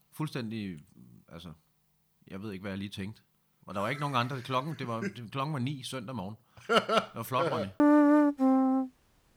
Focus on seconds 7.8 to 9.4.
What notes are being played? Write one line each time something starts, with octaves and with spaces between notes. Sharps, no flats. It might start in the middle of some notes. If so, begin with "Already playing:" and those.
Already playing: D4
C4